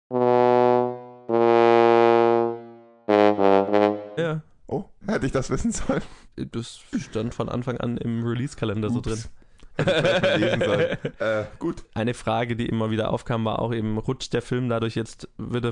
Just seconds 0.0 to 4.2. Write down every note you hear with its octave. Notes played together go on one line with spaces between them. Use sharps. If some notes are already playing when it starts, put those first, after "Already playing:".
B2
A#2
G#2
G2
G#2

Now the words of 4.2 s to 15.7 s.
Ja, ja. Oh, hätte ich das wissen sollen. Das stand von Anfang an im Release-Kalender so drin. Äh, gut. Eine Frage, die immer wieder aufkam, war auch eben, rutscht der Film dadurch jetzt wieder